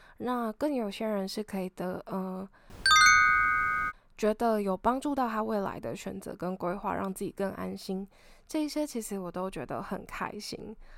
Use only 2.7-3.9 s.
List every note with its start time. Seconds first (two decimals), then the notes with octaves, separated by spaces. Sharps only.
2.86 G6
2.91 D#6
2.96 C7
3.01 F#6
3.06 C#7